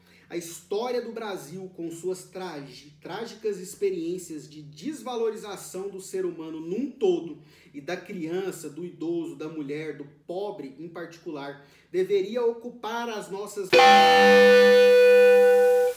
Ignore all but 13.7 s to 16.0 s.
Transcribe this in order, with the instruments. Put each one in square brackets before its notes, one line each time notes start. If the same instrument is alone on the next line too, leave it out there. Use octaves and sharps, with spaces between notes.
[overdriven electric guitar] B4 G5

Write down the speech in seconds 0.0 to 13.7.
A história do Brasil, com suas trágicas experiências de desvalorização do ser humano num todo, e da criança, do idoso, da mulher, do pobre em particular, deveria ocupar as nossas